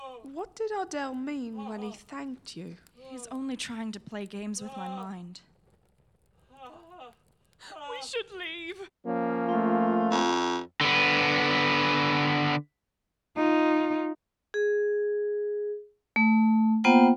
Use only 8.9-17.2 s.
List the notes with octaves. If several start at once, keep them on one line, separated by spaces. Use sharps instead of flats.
F3 A#3 C#4
A3 F4
F2
D3 B3
D#4 F4
G#4
A3
A#3 B3 F4 C5 F#5 G5